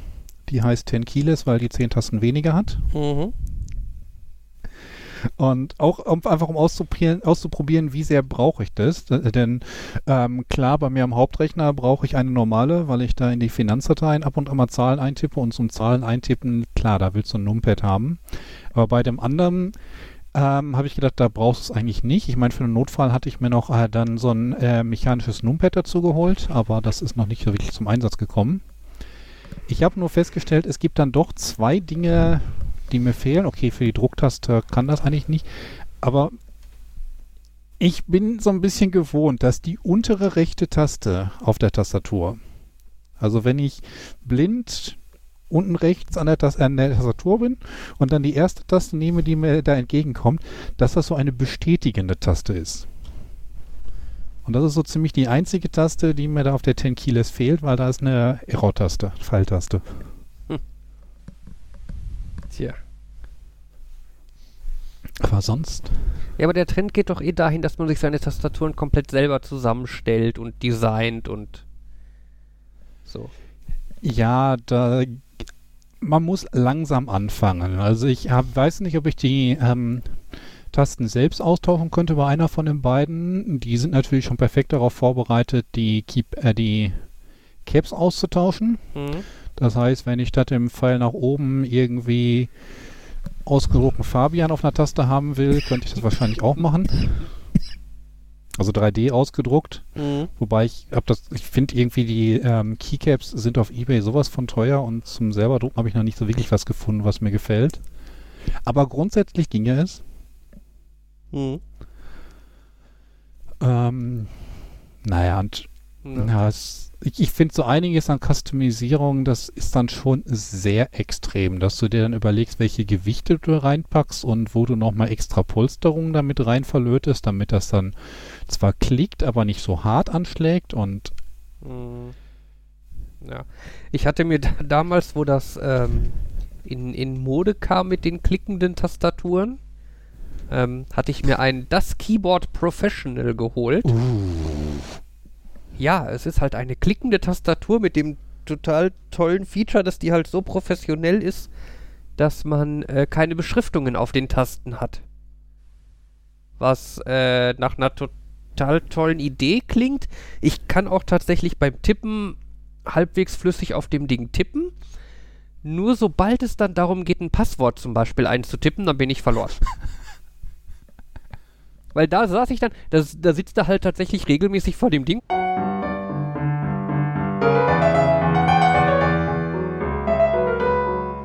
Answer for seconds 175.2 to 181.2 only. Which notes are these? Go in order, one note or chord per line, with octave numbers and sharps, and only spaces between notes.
F#3 F#5
G2
G2 D5
D3
D3
G2
D3
G2
C#3 A#4
B4
E2 D5
E5
C#3 E5
E2
F#5
E2 G5
F#5
E2 D5
C#5
E2 D5
E2
F#3
C#2
C#2 E5
E5
F#3 B4
A#4
C#2 B4
F#3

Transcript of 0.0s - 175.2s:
Die heißt 10 Keyless, weil die 10 Tasten weniger hat. Mhm. Und auch um, einfach um auszuprobieren, auszuprobieren, wie sehr brauche ich das. D- Denn ähm, klar, bei mir am Hauptrechner brauche ich eine normale, weil ich da in die Finanzdateien ab und an mal Zahlen eintippe und zum Zahlen eintippen, klar, da willst du ein Numpad haben. Aber bei dem anderen ähm, habe ich gedacht, da brauchst du es eigentlich nicht. Ich meine, für einen Notfall hatte ich mir noch äh, dann so ein äh, mechanisches Numpad dazu geholt, aber das ist noch nicht so wirklich zum Einsatz gekommen. Ich habe nur festgestellt, es gibt dann doch zwei Dinge, die mir fehlen. Okay, für die Drucktaste kann das eigentlich nicht. Aber ich bin so ein bisschen gewohnt, dass die untere rechte Taste auf der Tastatur, also wenn ich blind unten rechts an der, an der Tastatur bin und dann die erste Taste nehme, die mir da entgegenkommt, dass das so eine bestätigende Taste ist. Und das ist so ziemlich die einzige Taste, die mir da auf der 10 Keyless fehlt, weil da ist eine Error-Taste, Pfeiltaste. Tja. Aber sonst? Ja, aber der Trend geht doch eh dahin, dass man sich seine Tastaturen komplett selber zusammenstellt und designt und so. Ja, da man muss langsam anfangen. Also ich hab, weiß nicht, ob ich die ähm, Tasten selbst austauschen könnte bei einer von den beiden. Die sind natürlich schon perfekt darauf vorbereitet, die, Keep, äh, die Caps auszutauschen. Mhm. Das heißt, wenn ich statt dem Pfeil nach oben irgendwie ausgedruckten Fabian auf einer Taste haben will, könnte ich das wahrscheinlich auch machen. Also 3D ausgedruckt. Mhm. Wobei ich hab das, ich finde irgendwie die ähm, Keycaps sind auf Ebay sowas von teuer und zum selber drucken habe ich noch nicht so wirklich was gefunden, was mir gefällt. Aber grundsätzlich ginge es. Mhm. Ähm, naja, und Ja. ja, es, ich, ich finde so einiges an Customisierung, das ist dann schon sehr extrem, dass du dir dann überlegst, welche Gewichte du reinpackst und wo du nochmal extra Polsterungen damit rein verlötest, damit das dann zwar klickt, aber nicht so hart anschlägt und Mhm. Ja. Ich hatte mir da, damals, wo das ähm, in, in Mode kam mit den klickenden Tastaturen, ähm, hatte ich mir ein Das Keyboard Professional geholt. Ja, es ist halt eine klickende Tastatur mit dem total tollen Feature, dass die halt so professionell ist, dass man äh, keine Beschriftungen auf den Tasten hat. Was äh, nach einer total tollen Idee klingt. Ich kann auch tatsächlich beim Tippen halbwegs flüssig auf dem Ding tippen. Nur sobald es dann darum geht, ein Passwort zum Beispiel einzutippen, dann bin ich verloren. Weil da saß ich dann, das, da sitzt er halt tatsächlich regelmäßig vor dem Ding